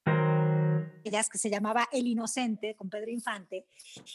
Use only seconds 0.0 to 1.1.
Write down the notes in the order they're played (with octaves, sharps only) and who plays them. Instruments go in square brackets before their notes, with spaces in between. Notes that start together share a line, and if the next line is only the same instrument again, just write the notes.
[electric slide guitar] D#3 F#3 A#4 C5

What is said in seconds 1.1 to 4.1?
ellas que se llamaba El Inocente con Pedro Infante,